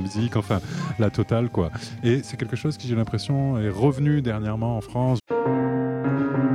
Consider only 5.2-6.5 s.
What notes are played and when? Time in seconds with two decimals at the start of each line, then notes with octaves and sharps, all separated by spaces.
5.30 A#3
5.45 C3
6.04 C#3
6.18 C#3
6.34 C3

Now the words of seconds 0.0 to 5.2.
musique, enfin la totale quoi. Et c'est quelque chose qui j'ai l'impression est revenu dernièrement en France.